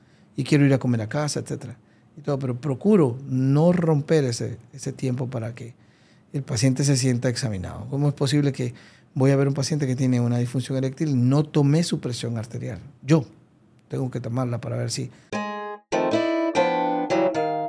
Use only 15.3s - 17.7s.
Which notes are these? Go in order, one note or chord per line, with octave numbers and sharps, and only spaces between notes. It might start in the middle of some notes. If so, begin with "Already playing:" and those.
G#3 G#4
D#3 F3 A3 C4
D#4 E4 D5
F3 B3 D4 G5
C#3 E3 F#3 G3
D#3 F5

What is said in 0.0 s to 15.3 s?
Y quiero ir a comer a casa, etc. Y todo, pero procuro no romper ese, ese tiempo para que el paciente se sienta examinado. ¿Cómo es posible que voy a ver un paciente que tiene una disfunción eréctil, no tomé su presión arterial? Yo tengo que tomarla para ver si